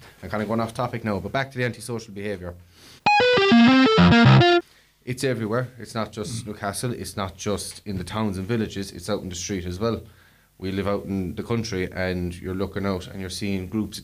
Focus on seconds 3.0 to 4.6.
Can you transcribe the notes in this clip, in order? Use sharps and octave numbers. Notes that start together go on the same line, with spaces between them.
G#5
B4
G4
A#3
C4
A4
F2
A#3
C2
F4